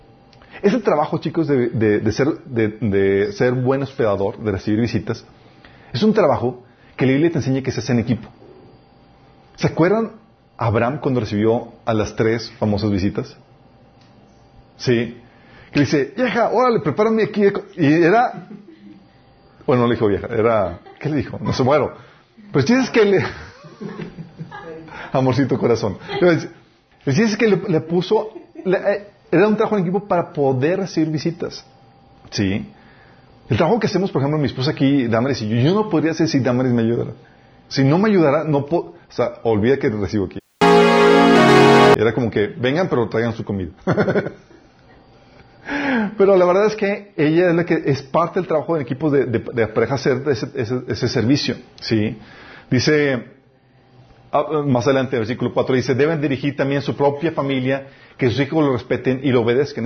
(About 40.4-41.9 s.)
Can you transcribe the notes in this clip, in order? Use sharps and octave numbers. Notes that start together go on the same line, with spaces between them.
F3 A#3 C#4 G#4
F3 A#3 C#4
C#3 F3 A#3 D#4 F#4
G#4
G#4
C#3 F3 A#3 D#4 G#4